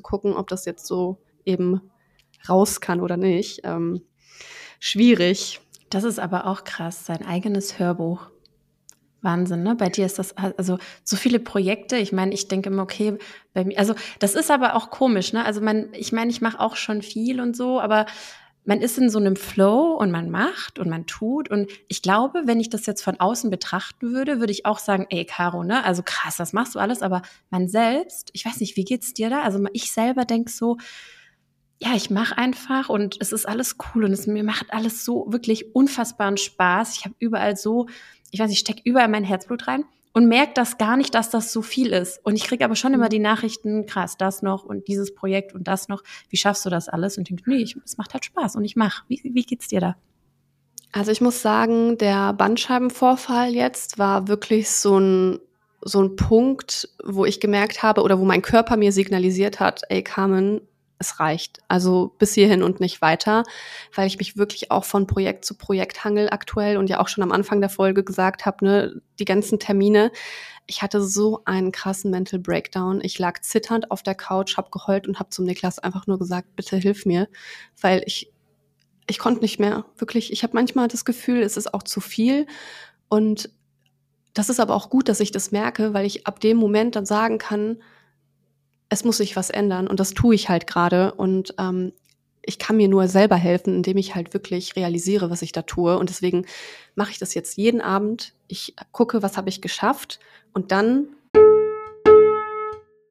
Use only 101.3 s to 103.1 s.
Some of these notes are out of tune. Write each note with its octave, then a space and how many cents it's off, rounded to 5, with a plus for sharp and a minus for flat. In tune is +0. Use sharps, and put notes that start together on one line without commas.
A4 -40
A4 -45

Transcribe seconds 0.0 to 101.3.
gucken, ob das jetzt so eben raus kann oder nicht. Ähm, schwierig. Das ist aber auch krass, sein eigenes Hörbuch. Wahnsinn, ne? Bei dir ist das also so viele Projekte. Ich meine, ich denke immer, okay, bei mir, also das ist aber auch komisch, ne? Also man, ich meine, ich mache auch schon viel und so, aber man ist in so einem Flow und man macht und man tut. Und ich glaube, wenn ich das jetzt von außen betrachten würde, würde ich auch sagen, ey, Caro, ne? Also krass, das machst du alles. Aber man selbst, ich weiß nicht, wie geht's dir da? Also ich selber denk so, ja, ich mache einfach und es ist alles cool und es mir macht alles so wirklich unfassbaren Spaß. Ich habe überall so, ich weiß, ich stecke überall mein Herzblut rein und merkt das gar nicht, dass das so viel ist. Und ich kriege aber schon immer mhm. die Nachrichten, krass, das noch und dieses Projekt und das noch. Wie schaffst du das alles? Und ich denke, nee, es macht halt Spaß und ich mache. Wie, wie geht's dir da? Also ich muss sagen, der Bandscheibenvorfall jetzt war wirklich so ein so ein Punkt, wo ich gemerkt habe oder wo mein Körper mir signalisiert hat, ey Carmen, es reicht. Also bis hierhin und nicht weiter, weil ich mich wirklich auch von Projekt zu Projekt hangel aktuell und ja auch schon am Anfang der Folge gesagt habe, ne, die ganzen Termine. Ich hatte so einen krassen Mental Breakdown. Ich lag zitternd auf der Couch, habe geheult und habe zum Niklas einfach nur gesagt, bitte hilf mir, weil ich ich konnte nicht mehr. Wirklich, ich habe manchmal das Gefühl, es ist auch zu viel und das ist aber auch gut, dass ich das merke, weil ich ab dem Moment dann sagen kann, es muss sich was ändern und das tue ich halt gerade und ähm, ich kann mir nur selber helfen, indem ich halt wirklich realisiere, was ich da tue und deswegen mache ich das jetzt jeden Abend. Ich gucke, was habe ich geschafft und dann